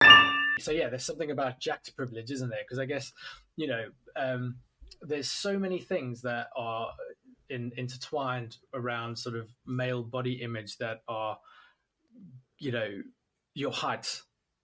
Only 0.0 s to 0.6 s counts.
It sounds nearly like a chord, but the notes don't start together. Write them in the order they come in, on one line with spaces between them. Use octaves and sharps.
A6 E7 D6 F7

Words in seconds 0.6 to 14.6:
So yeah, there's something about jacked privilege, isn't there? Because I guess you know um, there's so many things that are in, intertwined around sort of male body image that are, you know, your height